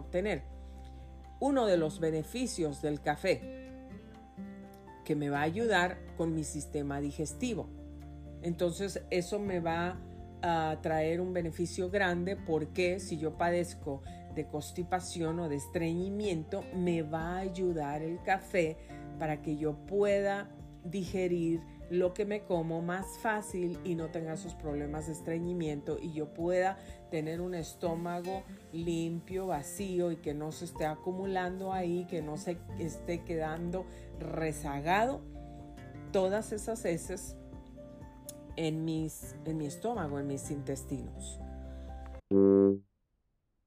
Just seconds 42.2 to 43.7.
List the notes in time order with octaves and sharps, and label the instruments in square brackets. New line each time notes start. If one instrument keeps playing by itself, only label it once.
[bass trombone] G2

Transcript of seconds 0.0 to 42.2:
obtener. Uno de los beneficios del café que me va a ayudar con mi sistema digestivo. Entonces eso me va a traer un beneficio grande porque si yo padezco de constipación o de estreñimiento, me va a ayudar el café para que yo pueda digerir lo que me como más fácil y no tenga esos problemas de estreñimiento y yo pueda tener un estómago limpio, vacío y que no se esté acumulando ahí, que no se esté quedando rezagado todas esas heces en, mis, en mi estómago, en mis intestinos.